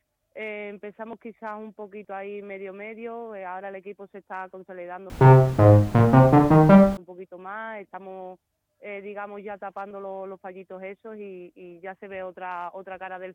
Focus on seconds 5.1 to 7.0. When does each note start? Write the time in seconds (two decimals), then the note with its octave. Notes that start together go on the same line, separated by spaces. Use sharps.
5.21 C3
5.59 G#2
5.95 A#2
6.13 C3
6.32 D3
6.50 D#3
6.69 G3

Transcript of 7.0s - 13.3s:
un poquito más, estamos digamos ya tapando los fallitos esos y, y, ya se ve otra otra cara del